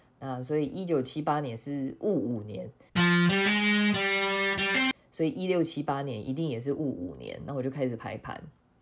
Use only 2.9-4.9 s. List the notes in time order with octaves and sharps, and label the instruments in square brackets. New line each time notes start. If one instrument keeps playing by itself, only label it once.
[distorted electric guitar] F3
G3
G#3
G3
G3
C4